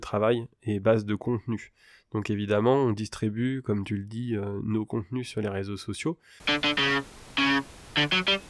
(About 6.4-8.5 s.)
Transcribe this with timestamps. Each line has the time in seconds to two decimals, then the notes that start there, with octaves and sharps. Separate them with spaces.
6.49 D3
6.64 D3
6.78 C#3
7.38 C#3
7.98 D3
8.13 F#3
8.28 G3